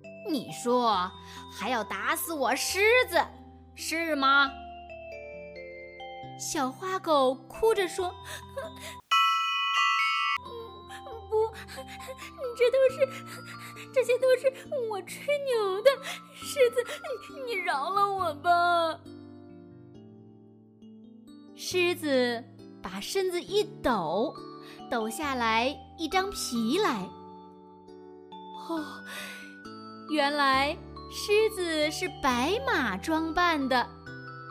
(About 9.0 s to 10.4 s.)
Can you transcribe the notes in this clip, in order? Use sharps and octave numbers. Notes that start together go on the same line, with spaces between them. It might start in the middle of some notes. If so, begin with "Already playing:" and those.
C#6 E6 B6 D#7 F#7
C#6 D6 B6 D#7 F7 G7
C#7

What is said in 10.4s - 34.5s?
：“不，这都是，这些都是我吹牛的。狮子，你饶了我吧。”狮子把身子一抖，抖下来一张皮来。哦，原来狮子是白马装扮的。